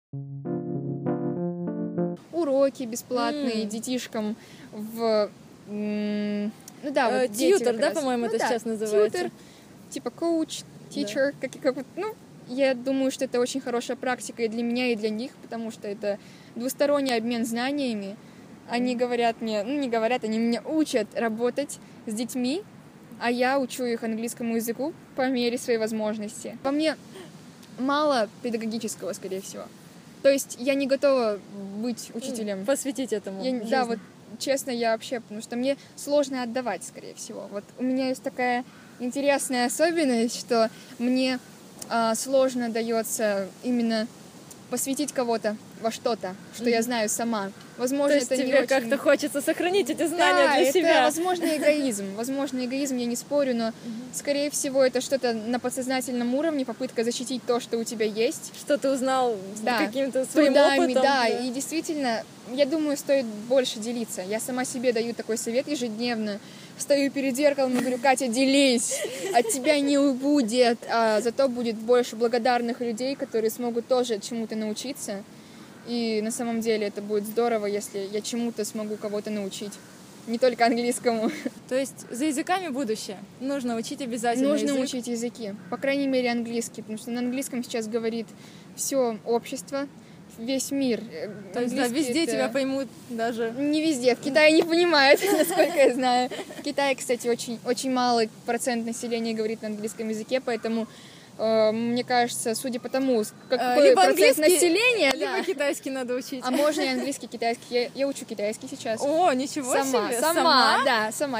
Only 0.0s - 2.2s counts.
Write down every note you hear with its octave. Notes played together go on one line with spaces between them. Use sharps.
C#3
F3 B3 D4 F4
C#3
F3 B3 D4 F4
F3
A3 D4
F3